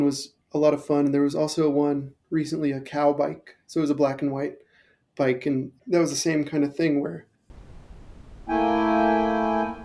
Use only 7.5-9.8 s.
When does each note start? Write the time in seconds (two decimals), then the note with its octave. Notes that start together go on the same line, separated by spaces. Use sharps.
8.48 A3 A#3 E4 G5 G#5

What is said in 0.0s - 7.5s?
was a lot of fun. And there was also one recently, a cow bike. So it was a black and white bike. And that was the same kind of thing where